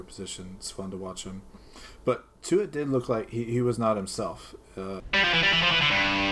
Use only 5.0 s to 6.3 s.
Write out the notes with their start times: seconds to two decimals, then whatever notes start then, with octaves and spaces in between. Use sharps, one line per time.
5.14 G3
5.24 F3
5.33 E3
5.43 G3
5.52 E3
5.62 F3
5.71 E3
5.81 D3
5.91 G2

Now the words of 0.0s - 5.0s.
position. It's fun to watch him. But Tua did look like he, he was not himself. Uh,